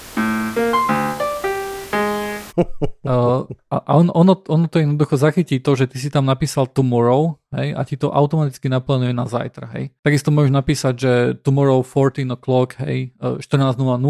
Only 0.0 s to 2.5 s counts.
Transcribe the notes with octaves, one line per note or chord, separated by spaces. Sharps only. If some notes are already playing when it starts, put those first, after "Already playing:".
A2
A#3
C6
D2
D5
G4
G#3